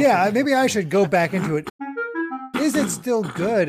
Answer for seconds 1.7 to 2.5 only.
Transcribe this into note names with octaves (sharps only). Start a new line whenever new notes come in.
C#4
A#4
E4
C4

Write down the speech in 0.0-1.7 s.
Yeah, maybe I should go back into it.